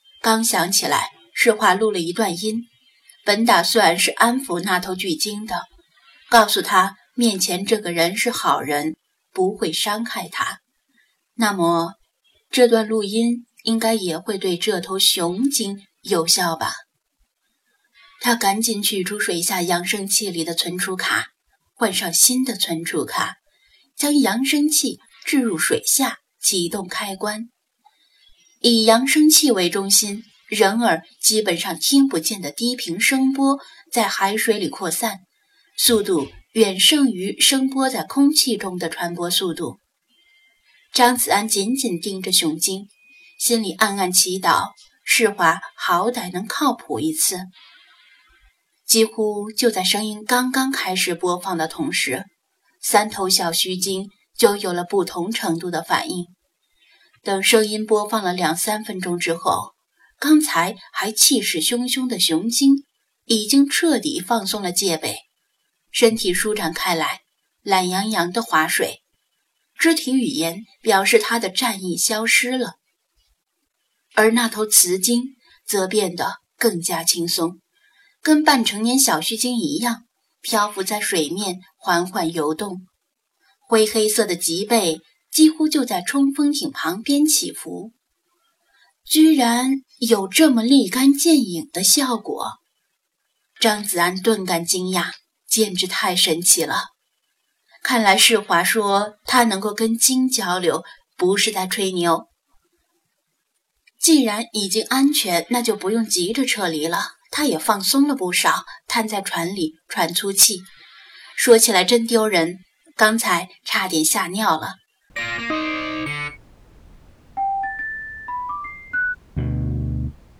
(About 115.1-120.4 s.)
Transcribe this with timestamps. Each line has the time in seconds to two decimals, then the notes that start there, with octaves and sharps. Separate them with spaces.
115.16 F4 D5 A#6
115.38 A#3
115.50 D#4 C5 D5
116.06 D3 C#7
117.37 G5
117.63 A6
117.79 A6
118.28 B5
118.49 D6
118.64 C7
118.93 F#6
119.37 D2 B2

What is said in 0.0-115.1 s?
刚想起来，是话录了一段音，本打算是安抚那头巨鲸的，告诉他面前这个人是好人。不会伤害它，那么这段录音应该也会对这头雄鲸有效吧？他赶紧取出水下扬声器里的存储卡，换上新的存储卡，将扬声器置入水下，启动开关。以扬声器为中心，人耳基本上听不见的低频声波在海水里扩散，速度。远胜于声波在空气中的传播速度。张子安紧紧盯着雄鲸，心里暗暗祈祷世华好歹能靠谱一次。几乎就在声音刚刚开始播放的同时，三头小须鲸就有了不同程度的反应。等声音播放了两三分钟之后，刚才还气势汹汹的雄鲸已经彻底放松了戒备。身体舒展开来，懒洋洋的划水，肢体语言表示他的战意消失了。而那头雌鲸则变得更加轻松，跟半成年小须鲸一样，漂浮在水面缓缓游动，灰黑色的脊背几乎就在冲锋艇旁边起伏，居然有这么立竿见影的效果！张子安顿感惊讶。简直太神奇了！看来世华说他能够跟鲸交流，不是在吹牛。既然已经安全，那就不用急着撤离了。他也放松了不少，瘫在船里喘粗气。说起来真丢人，刚才差点吓尿了。